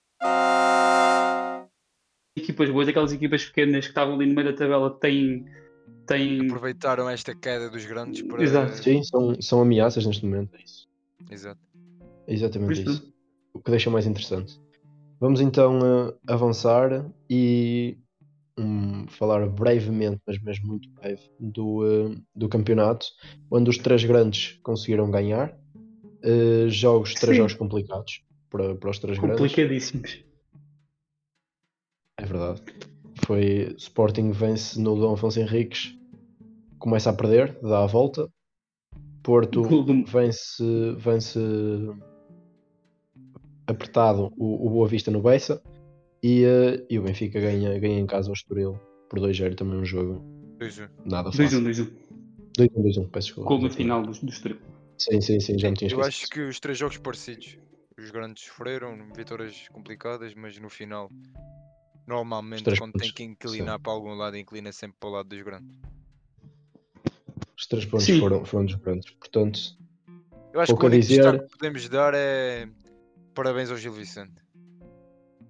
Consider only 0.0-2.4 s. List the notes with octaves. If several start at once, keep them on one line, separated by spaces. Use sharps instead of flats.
F#3 C4 D#5 F5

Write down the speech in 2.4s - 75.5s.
equipas boas, aquelas equipas pequenas que estavam ali no meio da tabela têm. têm... aproveitaram esta queda dos grandes para. Exato. Sim, são, são ameaças neste momento, é isso. Exato. É exatamente isso- isso. O que deixa mais interessante. Vamos então eh, avançar e hum, falar brevemente, mas mesmo muito breve, do, eh, do campeonato, onde os três grandes conseguiram ganhar. Eh, jogos, três Sim. jogos complicados para, para os três grandes. complicadíssimos. É verdade. Foi Sporting vence no Dom Afonso Henriques, começa a perder, dá a volta. Porto vence, vence apertado o, o Boa Vista no Bessa e, eh, e o Benfica ganha, ganha em casa ao Estoril por 2-0 também um jogo 2-1. nada 2-1, fácil. 2-1. 2-1, 2-1, peço desculpa. Gol no final do, do Estoril. Sim, sim, sim, já me tinha Eu esquecido. acho que os três jogos parecidos. Os grandes sofreram, vitórias complicadas, mas no final, normalmente, quando tem pontos, que inclinar para algum lado, inclina sempre para o lado dos grandes. Os três pontos Sim. foram, foram dos grandes. Portanto, Eu acho que o dizer. destaque que podemos dar é parabéns ao Gil Vicente.